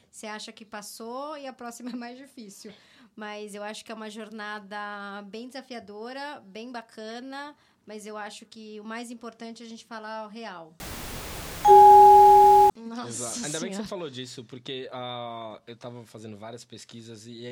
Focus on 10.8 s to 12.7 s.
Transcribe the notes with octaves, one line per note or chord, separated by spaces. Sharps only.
G4 G#5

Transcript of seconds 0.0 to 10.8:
Você acha que passou e a próxima é mais difícil. Mas eu acho que é uma jornada bem desafiadora, bem bacana. Mas eu acho que o mais importante é a gente falar o real.